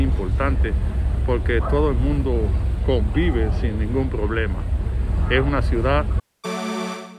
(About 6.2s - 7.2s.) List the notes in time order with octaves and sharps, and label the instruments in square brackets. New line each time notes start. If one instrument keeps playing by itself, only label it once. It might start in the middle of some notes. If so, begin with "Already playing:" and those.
[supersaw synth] F#3 A3 D6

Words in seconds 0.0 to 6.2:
importante porque todo el mundo convive sin ningún problema. Es una ciudad